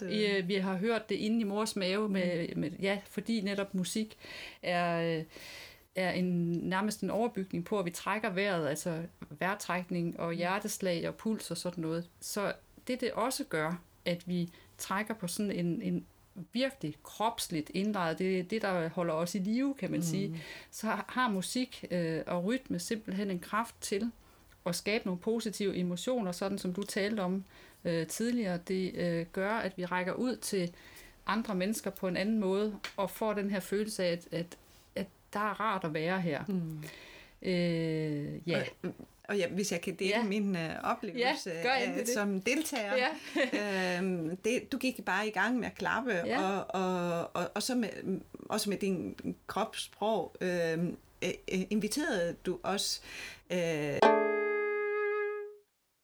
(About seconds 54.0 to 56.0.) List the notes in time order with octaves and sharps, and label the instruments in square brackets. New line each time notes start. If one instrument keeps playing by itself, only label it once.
[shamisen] A3 D4 [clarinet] G#4